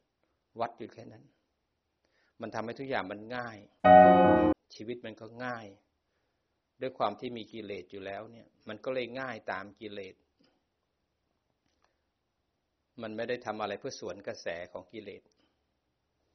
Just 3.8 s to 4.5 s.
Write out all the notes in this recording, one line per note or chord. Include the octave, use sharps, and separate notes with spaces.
F#2 D#5 F#5
F3
D#2